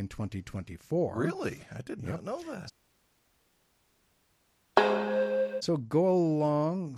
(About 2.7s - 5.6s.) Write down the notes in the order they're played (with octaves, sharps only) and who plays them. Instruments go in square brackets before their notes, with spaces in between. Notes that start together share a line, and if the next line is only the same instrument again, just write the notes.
[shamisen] G#3 [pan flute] C5